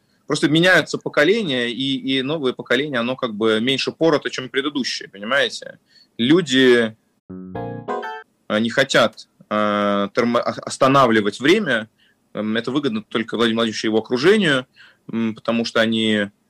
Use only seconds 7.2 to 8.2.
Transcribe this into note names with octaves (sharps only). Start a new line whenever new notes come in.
F#2
A#1 D3 A#3 C4 G#5
G#3 A#3 B3 F#4 B4 C5
A4 F#5 A5 E6 G6